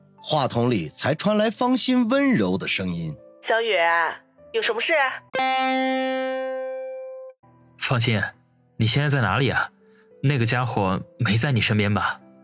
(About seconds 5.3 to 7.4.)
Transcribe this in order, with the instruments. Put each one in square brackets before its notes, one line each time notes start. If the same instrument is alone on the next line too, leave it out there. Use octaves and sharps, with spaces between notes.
[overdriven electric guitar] C5 G5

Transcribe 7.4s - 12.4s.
方心，你现在在哪里啊？那个家伙没在你身边吧？